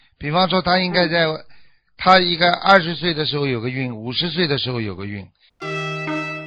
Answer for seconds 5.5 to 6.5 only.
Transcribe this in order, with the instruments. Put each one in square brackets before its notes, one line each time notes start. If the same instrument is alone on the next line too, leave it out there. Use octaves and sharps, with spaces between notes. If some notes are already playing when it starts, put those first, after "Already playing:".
[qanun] D#3 G4 D6 [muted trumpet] E5
[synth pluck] D#4 [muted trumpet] E5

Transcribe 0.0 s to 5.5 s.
比方说他应该在，他应该二十岁的时候有个运，五十岁的时候有个运。